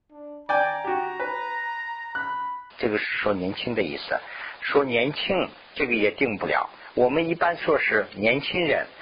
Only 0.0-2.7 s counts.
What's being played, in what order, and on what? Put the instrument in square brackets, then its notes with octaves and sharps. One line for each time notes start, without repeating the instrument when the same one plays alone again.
[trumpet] D4
[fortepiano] D5 G5 G#5 [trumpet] A#5
[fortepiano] F#4 G4
B4
[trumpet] B5 [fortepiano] F#6